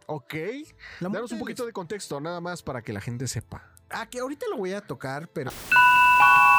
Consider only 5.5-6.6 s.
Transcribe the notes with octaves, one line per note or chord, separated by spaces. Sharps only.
B5 F#6 E7
E7
G#5 C#6 F#6 E7
E7